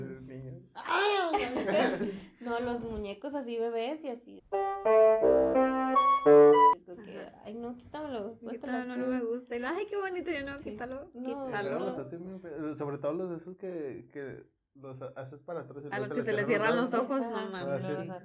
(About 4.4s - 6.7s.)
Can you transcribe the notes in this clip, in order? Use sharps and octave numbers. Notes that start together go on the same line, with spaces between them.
G4
A3
C2
C4
C#6
D3
B5